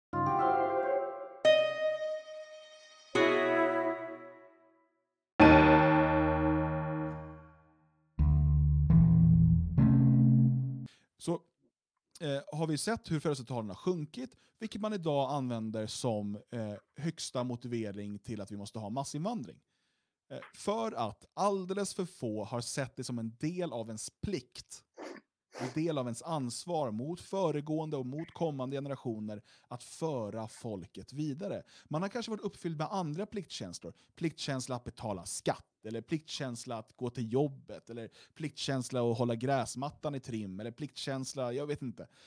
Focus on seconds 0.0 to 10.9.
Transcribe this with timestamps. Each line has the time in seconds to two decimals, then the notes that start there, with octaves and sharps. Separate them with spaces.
0.13 G2 C#3 D#4 F4
0.26 F#4 G4
0.39 E4 C5 E5 F5 C6
0.70 G4 C5
0.83 C#5
1.45 D#5
3.15 B2 E4 F#4 G#4 C#5
5.40 D#2 D#3 A5 D#7
8.19 D2
8.90 E1 A#1 E3
9.78 C3 A3 C4 C#4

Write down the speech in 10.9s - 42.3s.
Så eh, har vi sett hur födelsetalen har sjunkit, vilket man idag använder som eh, högsta motivering till att vi måste ha massinvandring. Eh, för att alldeles för få har sett det som en del av ens plikt, en del av ens ansvar mot föregående och mot kommande generationer att föra folket vidare. Man har kanske varit uppfylld med andra pliktkänslor. Pliktkänsla att betala skatt, eller pliktkänsla att gå till jobbet, eller pliktkänsla att hålla gräsmattan i trim, eller pliktkänsla, jag vet inte.